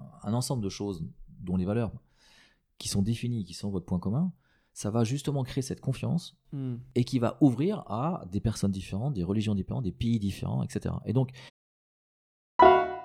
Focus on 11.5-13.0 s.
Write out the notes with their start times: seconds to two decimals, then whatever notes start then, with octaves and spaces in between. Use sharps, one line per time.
12.59 B5
12.62 F#4
12.65 F5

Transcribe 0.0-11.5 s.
un ensemble de choses dont les valeurs qui sont définies, qui sont votre point commun, ça va justement créer cette confiance Hmm. et qui va ouvrir à des personnes différentes, des religions différentes, des pays différents, etc. Et donc,